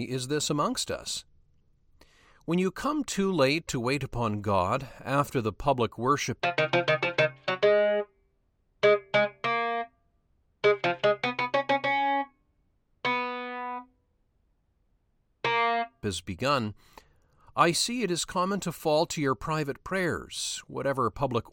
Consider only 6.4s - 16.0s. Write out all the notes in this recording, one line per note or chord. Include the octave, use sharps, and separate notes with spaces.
F3
D#3
F3
D#3
F3
D#3
F#3
G#3
G#3
G#3
A#3
G#3
F3
G#3
B3
B3
C#4
C#4
C#4
B3
A#3